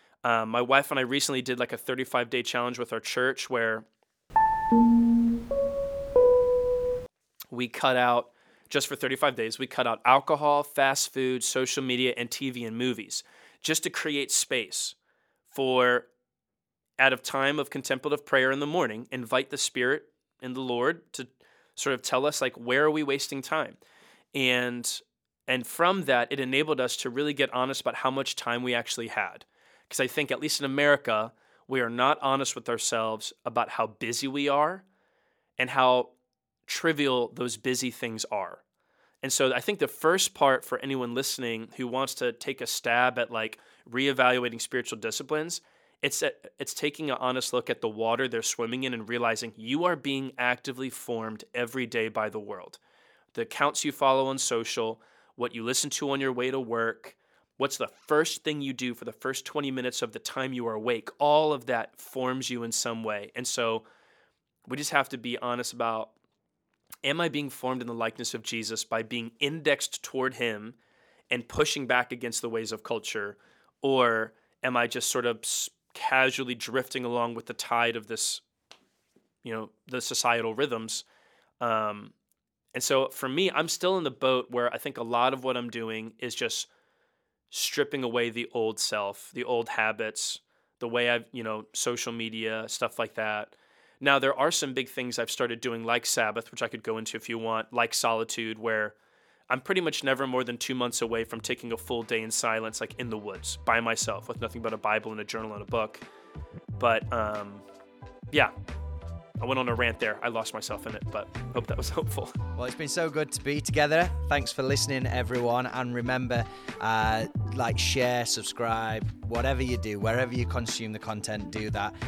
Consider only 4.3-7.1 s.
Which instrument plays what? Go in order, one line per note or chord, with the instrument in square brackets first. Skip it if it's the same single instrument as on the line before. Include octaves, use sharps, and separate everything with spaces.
[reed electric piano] A5
A#3
C#5
B4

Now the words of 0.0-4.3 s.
Um, my wife and I recently did like a 35 day challenge with our church where